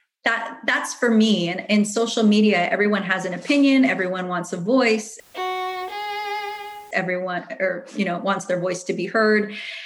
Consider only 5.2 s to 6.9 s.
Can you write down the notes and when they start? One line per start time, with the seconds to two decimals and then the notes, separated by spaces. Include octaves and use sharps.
5.35 F#4
5.90 G#4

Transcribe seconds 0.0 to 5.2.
that that's for me. And in social media everyone has an opinion. Everyone wants a voice.